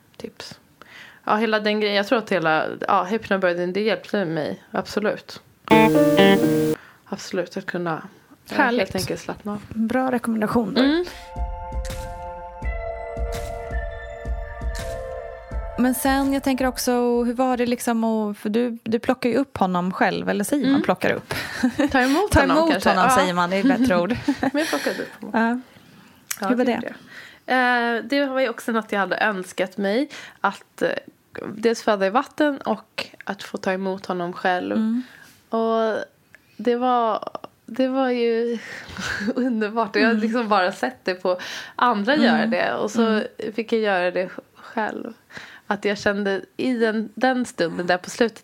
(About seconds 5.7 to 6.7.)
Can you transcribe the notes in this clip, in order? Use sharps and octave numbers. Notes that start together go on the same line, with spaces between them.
D#3 A3
D4
G3 A#3
D#3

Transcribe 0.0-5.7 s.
tips. Ja, hela den grejen. Jag tror att hela ja, hypnobirthing, det hjälpte mig. Absolut.